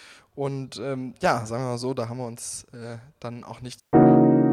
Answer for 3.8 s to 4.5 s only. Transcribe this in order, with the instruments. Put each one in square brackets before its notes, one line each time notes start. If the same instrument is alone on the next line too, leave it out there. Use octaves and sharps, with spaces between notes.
[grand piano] C#3 E3 A#3 D#4 F#4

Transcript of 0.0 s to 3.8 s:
Und ähm, ja, sagen wir mal so, da haben wir uns äh, dann auch nicht